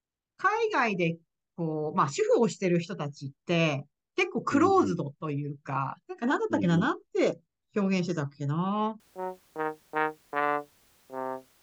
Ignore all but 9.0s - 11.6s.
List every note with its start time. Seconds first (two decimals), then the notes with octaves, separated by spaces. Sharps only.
9.17 F#3
9.56 D#3
9.94 D#3
10.33 D3
11.11 C3